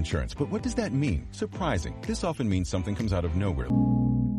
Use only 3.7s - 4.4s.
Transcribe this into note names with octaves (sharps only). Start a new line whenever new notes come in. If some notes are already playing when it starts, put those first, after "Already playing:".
Already playing: B1 B2 G#3 C#4